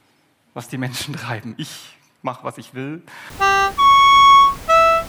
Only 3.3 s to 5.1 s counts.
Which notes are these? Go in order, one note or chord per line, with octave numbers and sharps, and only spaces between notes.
G4
C#6
E5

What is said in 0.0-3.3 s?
was die Menschen treiben. Ich mache, was ich will.